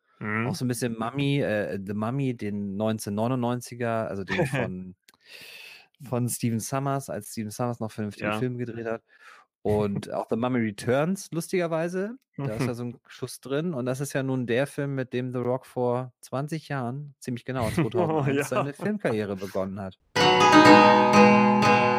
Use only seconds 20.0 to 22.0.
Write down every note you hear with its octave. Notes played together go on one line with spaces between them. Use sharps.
B2 F#3 B4
G#4
D#4
B2 G#3 D#4
B2 G#3
B2 G#3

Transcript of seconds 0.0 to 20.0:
Mhm. auch so ein bisschen Mummy, äh, The Mummy, den 1999er, also den von, von Steven Summers, als Steven Summers noch vernünftige Ja. Filme gedreht hat. Und auch The Mummy Returns, lustigerweise. Da ist ja so ein Schuss drin. Und das ist ja nun der Film, mit dem The Rock vor 20 Jahren, ziemlich genau, 2001, Ja. seine Filmkarriere begonnen hat.